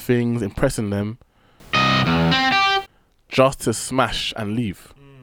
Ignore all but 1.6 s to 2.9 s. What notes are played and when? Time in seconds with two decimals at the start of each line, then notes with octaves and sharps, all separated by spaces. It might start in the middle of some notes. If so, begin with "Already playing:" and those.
1.75 C2 D#5
2.07 E2
2.32 C4
2.52 G4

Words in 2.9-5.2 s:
just to smash and leave.